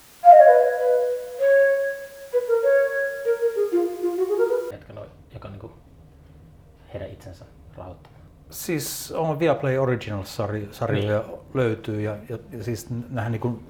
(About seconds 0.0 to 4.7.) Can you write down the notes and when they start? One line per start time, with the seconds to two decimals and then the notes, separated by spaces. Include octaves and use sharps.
0.23 F5
0.32 D#5
0.40 C#5
0.47 B4
0.78 B4
1.39 C#5
2.33 B4
2.48 A#4
2.63 C#5
3.25 A#4
3.41 A#4
3.55 G#4
3.72 F4
4.02 F4
4.17 F#4
4.28 G#4
4.38 A#4
4.49 B4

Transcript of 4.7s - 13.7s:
jotka no, joka niinku heidän itsensä rahoittamaan? Siis on Viaplay Originals-sarjoja niin. löytyy ja, ja, ja siis nämähän niin